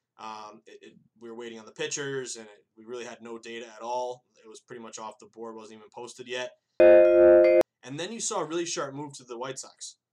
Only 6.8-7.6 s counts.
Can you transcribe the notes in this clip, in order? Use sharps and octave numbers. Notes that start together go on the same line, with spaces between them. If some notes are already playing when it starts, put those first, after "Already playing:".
Already playing: F4 C5 D#5
F4
C5 D#5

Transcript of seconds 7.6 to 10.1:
And then you saw a really sharp move to the White Sox.